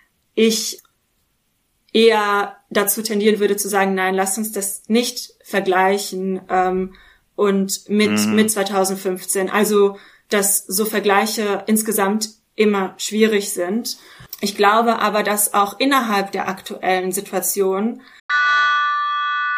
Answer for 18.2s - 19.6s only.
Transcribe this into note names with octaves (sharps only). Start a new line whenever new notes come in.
D6 F#6 A6 B6